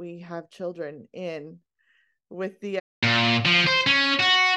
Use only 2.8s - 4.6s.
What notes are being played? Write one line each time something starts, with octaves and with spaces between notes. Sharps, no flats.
A#2
F3
C5
C#4
F#4